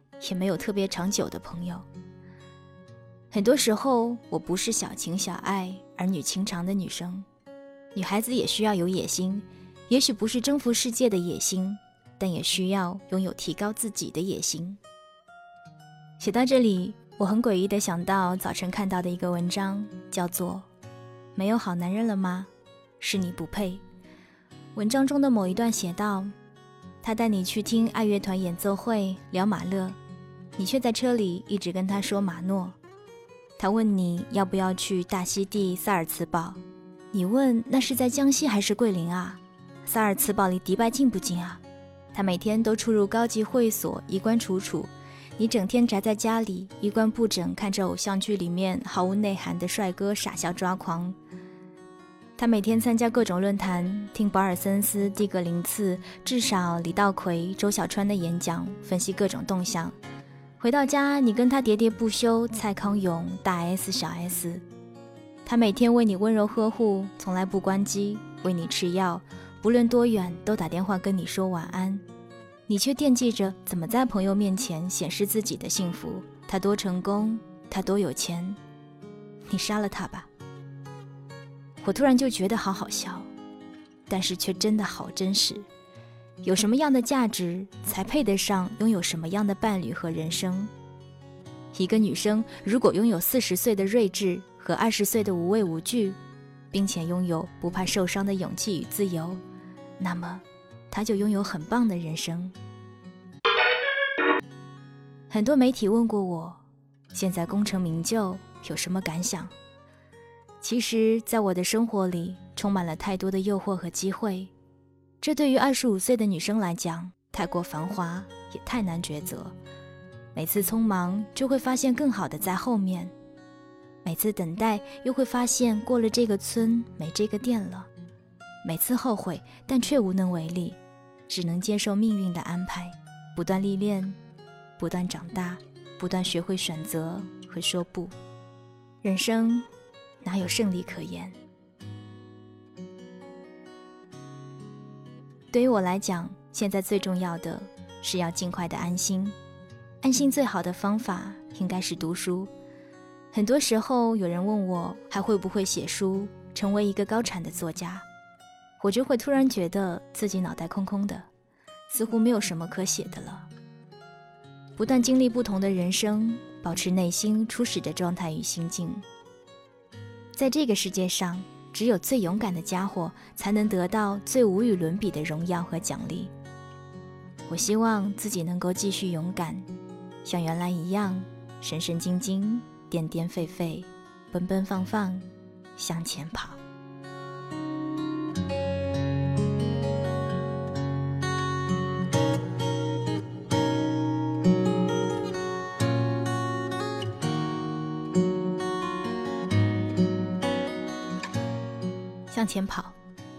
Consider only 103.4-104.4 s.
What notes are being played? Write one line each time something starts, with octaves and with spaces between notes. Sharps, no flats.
G#4 A#4 C6 D6
B4 D#5 F#5 A5
C#5
D4 E4 F#4 A#4 D#5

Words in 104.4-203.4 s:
很多媒体问过我，现在功成名就有什么感想？其实，在我的生活里，充满了太多的诱惑和机会。这对于二十五岁的女生来讲，太过繁华，也太难抉择。每次匆忙，就会发现更好的在后面；每次等待，又会发现过了这个村，没这个店了。每次后悔，但却无能为力。只能接受命运的安排，不断历练，不断长大，不断学会选择和说不。人生哪有胜利可言？对于我来讲，现在最重要的是要尽快的安心。安心最好的方法应该是读书。很多时候，有人问我还会不会写书，成为一个高产的作家。我就会突然觉得自己脑袋空空的，似乎没有什么可写的了。不断经历不同的人生，保持内心初始的状态与心境。在这个世界上，只有最勇敢的家伙才能得到最无与伦比的荣耀和奖励。我希望自己能够继续勇敢，像原来一样，神神经经、颠颠废废、奔奔放放，向前跑。向前跑，